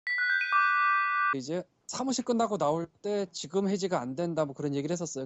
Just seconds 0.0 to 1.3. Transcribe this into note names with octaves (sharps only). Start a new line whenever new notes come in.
B6
F#6
G6
D#7
D6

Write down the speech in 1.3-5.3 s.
이제 사무실 끝나고 나올 때 지금 해지가 안 된다 뭐 그런 얘기를 했었어요.